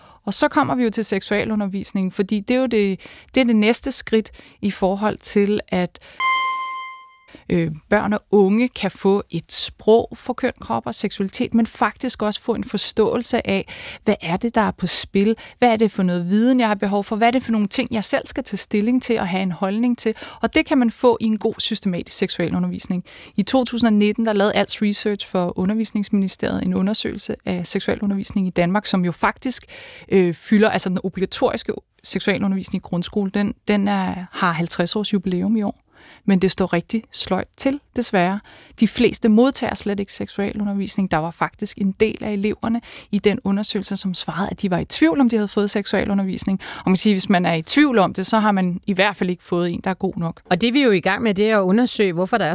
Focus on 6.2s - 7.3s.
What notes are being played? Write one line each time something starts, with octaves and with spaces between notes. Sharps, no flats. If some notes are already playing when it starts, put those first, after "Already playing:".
Already playing: C6